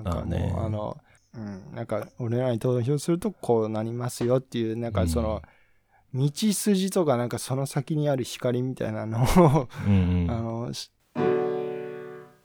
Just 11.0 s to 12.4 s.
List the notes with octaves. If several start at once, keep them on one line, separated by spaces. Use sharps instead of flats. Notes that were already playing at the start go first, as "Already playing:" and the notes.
B2 D3 F#3